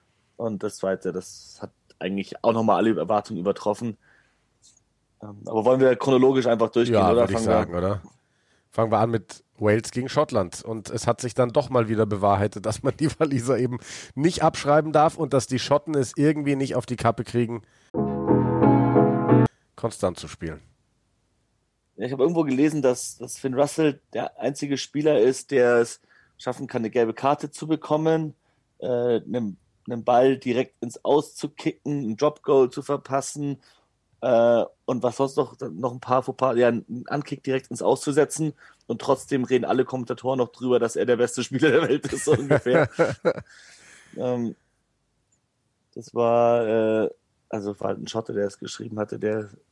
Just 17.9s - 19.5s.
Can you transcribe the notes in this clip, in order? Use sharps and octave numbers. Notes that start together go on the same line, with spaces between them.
E2 C#3 G#3
E2 B2 G#3 D4
C#2 B2 G#3 C#4 E4
C#3 G#3 B3 E4
B2 A3 D4